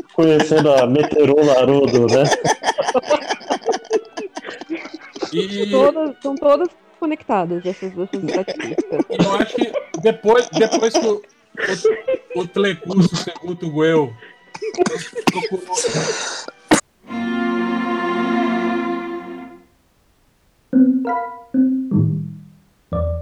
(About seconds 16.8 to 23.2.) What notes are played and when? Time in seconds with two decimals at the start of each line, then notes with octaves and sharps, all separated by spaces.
17.03 F#3 A#3 C4 F4
20.73 B3 C4
21.05 A#4 F5 B5
21.54 C4
21.91 A2 D#3 G3
22.92 E2 D5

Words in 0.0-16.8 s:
conhecendo a Meteoron Naruto, né? E Todas, são todas conectadas, essas duas estatísticas. eu acho que depois, depois que o, o, o Telecurso Segundo Guel procurou.